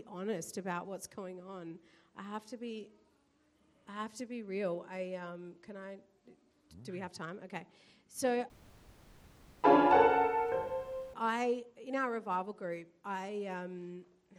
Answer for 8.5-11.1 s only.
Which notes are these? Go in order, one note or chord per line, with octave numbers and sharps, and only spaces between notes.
C#4 D4 F4 G#4 A5 B5
A4 A#4 F#5 A5
C5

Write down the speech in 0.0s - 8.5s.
honest about what's going on. I have to be, I have to be real. I um, can I. Do we have time? Okay. So